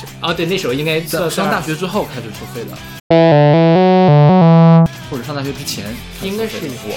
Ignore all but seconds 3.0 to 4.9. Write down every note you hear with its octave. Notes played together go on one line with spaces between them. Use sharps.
E3
D3
E3
F#3
D3
F#3
E3